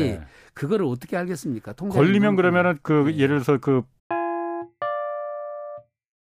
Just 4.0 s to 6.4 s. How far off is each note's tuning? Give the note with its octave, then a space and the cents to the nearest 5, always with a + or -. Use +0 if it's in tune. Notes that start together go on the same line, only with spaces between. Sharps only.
F4 -35 G#5 +0
D5 +0 F5 +0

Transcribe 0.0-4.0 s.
예. 그거를 어떻게 알겠습니까? 걸리면 그러면 은 그 예. 예를 들어서 그그